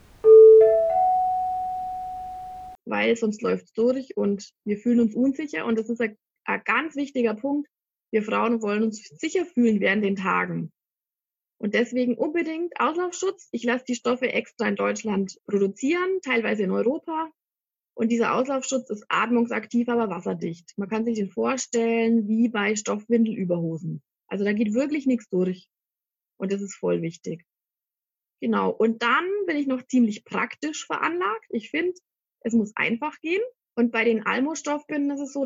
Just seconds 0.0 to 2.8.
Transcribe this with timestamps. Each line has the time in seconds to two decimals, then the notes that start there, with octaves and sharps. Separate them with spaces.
0.24 A4
0.61 E5
0.90 F#5